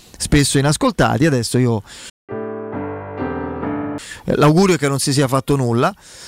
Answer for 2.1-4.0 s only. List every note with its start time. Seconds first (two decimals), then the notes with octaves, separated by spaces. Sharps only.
2.29 A2 A3 D4 G4
2.72 G1 G2 D3 G3
3.18 E1 E2 D3 C4 G4
3.62 A1 G2 D3 A3